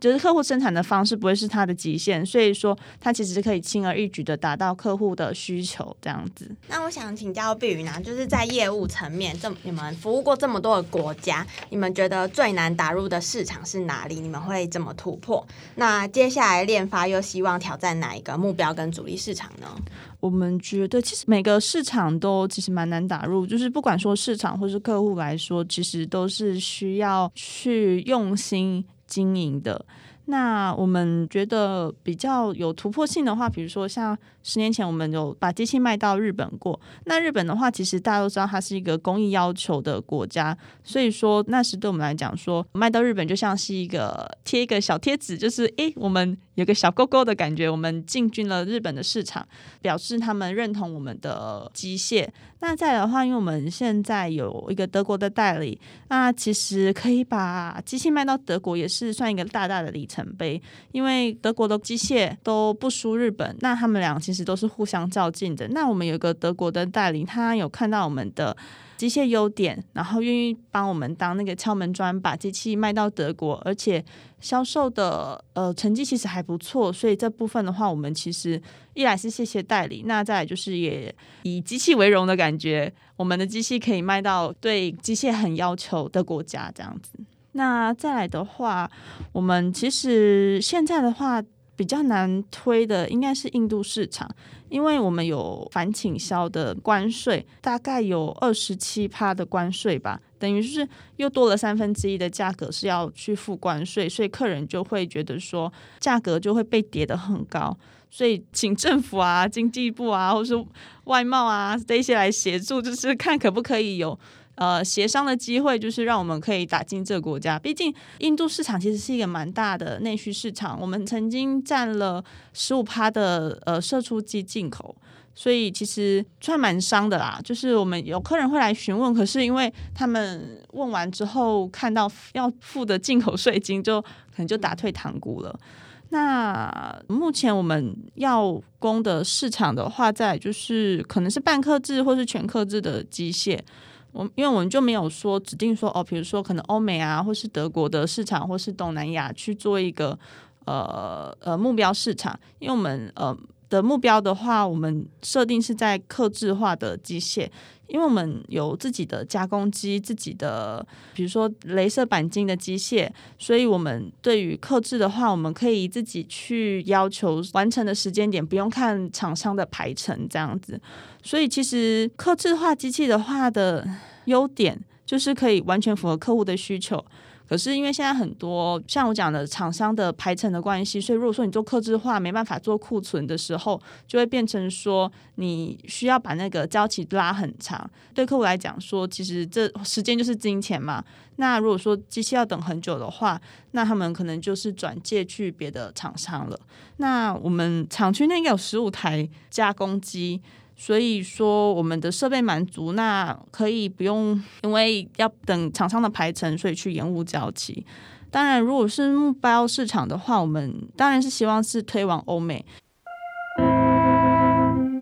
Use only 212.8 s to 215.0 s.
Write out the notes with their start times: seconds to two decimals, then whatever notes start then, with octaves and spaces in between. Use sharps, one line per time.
213.06 F5
213.58 E2 A2 E3 C4 E4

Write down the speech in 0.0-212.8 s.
就是客户生产的方式不会是它的极限，所以说它其实可以轻而易举的达到客户的需求这样子。那我想请教碧云呢，就是在业务层面，这你们服务过这么多的国家，你们觉得最难打入的市场是哪里？你们会怎么突破？那接下来链发又希望挑战哪一个目标跟主力市场呢？我们觉得其实每个市场都其实蛮难打入，就是不管说市场或是客户来说，其实都是需要去用心经营的。那我们觉得比较有突破性的话，比如说像十年前我们有把机器卖到日本过。那日本的话，其实大家都知道它是一个工艺要求的国家，所以说那时对我们来讲说，卖到日本就像是一个贴一个小贴纸，就是诶，我们有个小勾勾的感觉，我们进军了日本的市场，表示他们认同我们的机械。那再的话，因为我们现在有一个德国的代理，那其实可以把机器卖到德国，也是算一个大大的里程碑。因为德国的机械都不输日本，那他们俩其实都是互相较劲的。那我们有一个德国的代理，他有看到我们的。机械优点，然后愿意帮我们当那个敲门砖，把机器卖到德国，而且销售的呃成绩其实还不错，所以这部分的话，我们其实一来是谢谢代理，那再来就是也以机器为荣的感觉，我们的机器可以卖到对机械很要求的国家这样子。那再来的话，我们其实现在的话。比较难推的应该是印度市场，因为我们有反倾销的关税，大概有二十七趴的关税吧，等于是又多了三分之一的价格是要去付关税，所以客人就会觉得说价格就会被叠得很高，所以请政府啊、经济部啊，或是外贸啊这些来协助，就是看可不可以有。呃，协商的机会就是让我们可以打进这个国家。毕竟印度市场其实是一个蛮大的内需市场，我们曾经占了十五趴的呃射出机进口，所以其实算蛮伤的啦。就是我们有客人会来询问，可是因为他们问完之后看到要付的进口税金，就可能就打退堂鼓了。那目前我们要攻的市场的话，在就是可能是半克制或是全克制的机械。我因为我们就没有说指定说哦，比如说可能欧美啊，或是德国的市场，或是东南亚去做一个呃呃目标市场，因为我们呃的目标的话，我们设定是在客制化的机械。因为我们有自己的加工机，自己的比如说镭射钣金的机械，所以我们对于客制的话，我们可以自己去要求完成的时间点，不用看厂商的排程这样子。所以其实客制化机器的话的优点，就是可以完全符合客户的需求。可是因为现在很多像我讲的厂商的排程的关系，所以如果说你做客制化没办法做库存的时候，就会变成说你需要把那个交期拉很长。对客户来讲说，其实这时间就是金钱嘛。那如果说机器要等很久的话，那他们可能就是转借去别的厂商了。那我们厂区内应该有十五台加工机。所以说，我们的设备满足，那可以不用因为要等厂商的排程，所以去延误交期。当然，如果是目标市场的话，我们当然是希望是推往欧美，